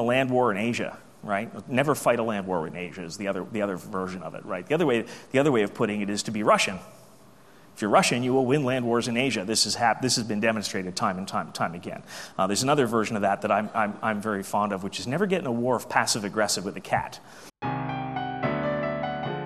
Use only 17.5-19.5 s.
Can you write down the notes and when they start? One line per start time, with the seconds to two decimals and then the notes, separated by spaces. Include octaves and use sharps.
17.62 C2 C3 D#3 G3 G#5
17.89 G5
18.16 F#5
18.43 D2 D3 F#3 B3 D4 E5
18.63 D5
18.83 E5
19.03 F#5
19.23 D3 F3 G#3 F#5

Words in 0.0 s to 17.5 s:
land war in Asia, right? Never fight a land war in Asia is the other, the other version of it, right? The other, way, the other way of putting it is to be Russian. If you're Russian, you will win land wars in Asia. This, is hap- this has been demonstrated time and time and time again. Uh, there's another version of that that I'm, I'm, I'm, very fond of, which is never get in a war of passive aggressive with a cat.